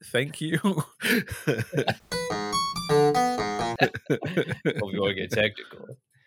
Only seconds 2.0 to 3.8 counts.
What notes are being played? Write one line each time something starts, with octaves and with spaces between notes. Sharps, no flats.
B4
G#2
C#6
D6
D3
B3
G#2
A#2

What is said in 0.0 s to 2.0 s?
Thank you. we'll